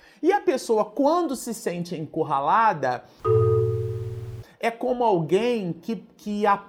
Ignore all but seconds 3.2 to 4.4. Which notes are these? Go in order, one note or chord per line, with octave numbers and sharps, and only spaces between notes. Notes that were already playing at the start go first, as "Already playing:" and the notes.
G2 A#2 F#4 A4 D#6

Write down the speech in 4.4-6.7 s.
é como alguém que, que